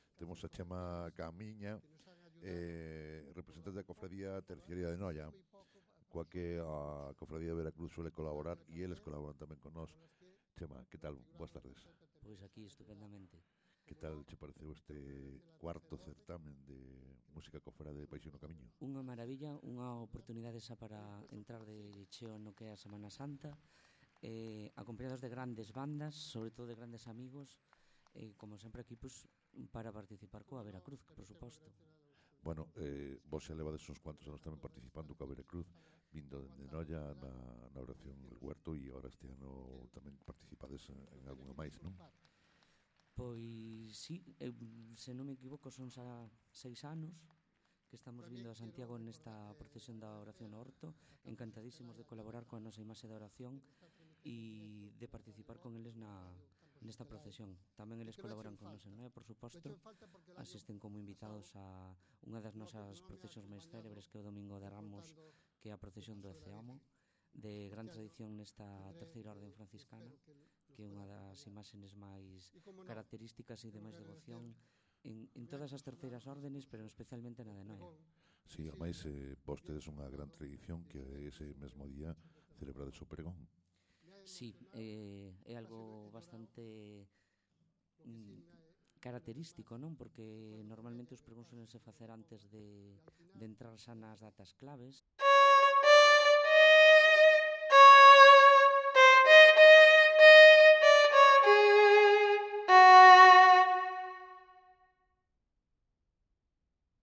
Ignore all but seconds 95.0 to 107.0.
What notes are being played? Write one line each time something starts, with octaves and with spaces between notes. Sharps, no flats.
C#5
D5
D#5
C#5
C5
D#5
D#5
D#5
D5
C#5
G#4
F#4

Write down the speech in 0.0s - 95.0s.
Temos a Chema Camiña, eh, representante da Cofradía Terciaria de Noia, coa que a Cofradía de Veracruz suele colaborar e eles colaboran tamén con nós. Chema, que tal? Boas tardes. Pois aquí estupendamente. Que tal che pareceu este cuarto certamen de música cofrade de Paixón no Camiño? Unha maravilla, unha oportunidade xa para entrar de cheo no que é a Semana Santa, eh, acompañados de grandes bandas, sobre todo de grandes amigos, eh, como sempre aquí, pues, para participar coa Veracruz, por suposto. Bueno, eh, vos xa levades uns cuantos anos tamén participando co Veracruz, Cruz, vindo de Noia na, na oración del huerto e ahora este ano tamén participades en, en alguna máis, non? Pois sí, eh, se non me equivoco son xa seis anos que estamos vindo a Santiago nesta procesión da oración ao Horto, encantadísimos de colaborar coa nosa imaxe da oración e de participar con eles na, nesta procesión. Tamén eles colaboran con nos, non? Por suposto, asisten como invitados a unha das nosas procesións máis célebres que é o Domingo de Ramos, que é a procesión do Eceamo, de gran tradición nesta terceira orden franciscana que é unha das imágenes máis características e de máis devoción en, en todas as terceiras órdenes pero especialmente na de Noia Si, sí, ademais, eh, vostedes unha gran tradición que ese mesmo día celebrades o pregón. Sí, eh, é algo bastante mm, característico, non? Porque normalmente os pregóns suelen se facer antes de, de entrar xa nas datas claves